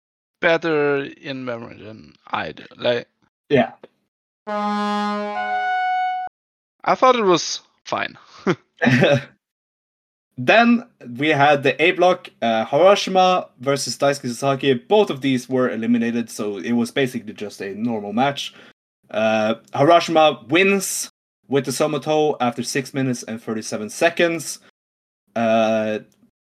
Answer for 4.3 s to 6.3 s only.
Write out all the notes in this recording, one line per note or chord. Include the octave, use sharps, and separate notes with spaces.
G#3
F#5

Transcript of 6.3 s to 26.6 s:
I thought it was fine. then we had the A block, uh, Harashima versus Daisuke Sasaki. Both of these were eliminated, so it was basically just a normal match. Uh, Harashima wins with the Somato after 6 minutes and 37 seconds. Uh,